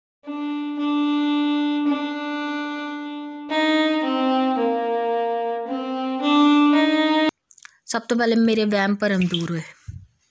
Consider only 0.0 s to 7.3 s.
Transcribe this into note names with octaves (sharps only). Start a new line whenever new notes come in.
D4
D4
D4
D#4
C4
A#3
C4
D4
D#4